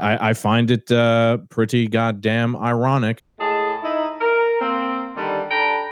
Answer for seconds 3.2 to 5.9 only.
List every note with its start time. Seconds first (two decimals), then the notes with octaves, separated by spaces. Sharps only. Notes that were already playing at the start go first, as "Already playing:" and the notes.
3.40 A2 G#3 G#4 A5
3.82 D#4 E4
4.21 A#4
4.61 A#3 C4
5.16 D3 D#3 G3
5.51 D4 A4 G5 A#5 B5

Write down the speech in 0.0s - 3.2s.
I, I find it uh, pretty goddamn ironic